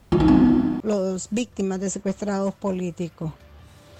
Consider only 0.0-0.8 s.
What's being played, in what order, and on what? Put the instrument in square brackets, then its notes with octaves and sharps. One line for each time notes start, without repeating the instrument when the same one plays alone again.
[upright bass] F4
D#4
B3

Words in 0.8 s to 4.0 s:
los víctimas de secuestrados políticos.